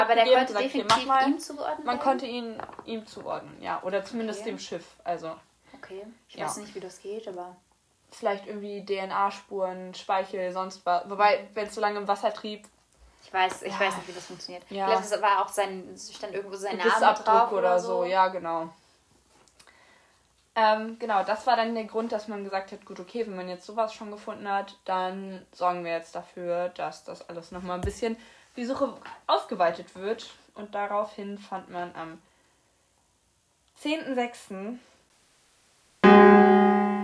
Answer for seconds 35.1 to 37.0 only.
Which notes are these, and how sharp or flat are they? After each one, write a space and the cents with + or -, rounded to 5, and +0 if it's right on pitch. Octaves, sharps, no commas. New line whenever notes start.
G#3 -20 F#4 +35